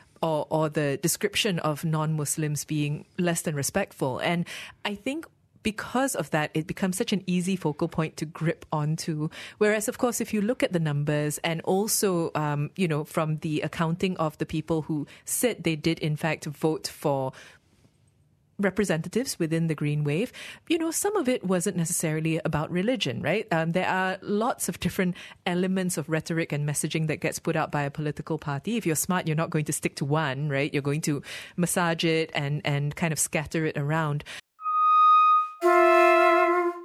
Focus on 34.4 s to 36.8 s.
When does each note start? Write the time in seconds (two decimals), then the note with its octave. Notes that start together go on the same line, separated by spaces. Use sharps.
34.61 D#6
35.63 F4 E5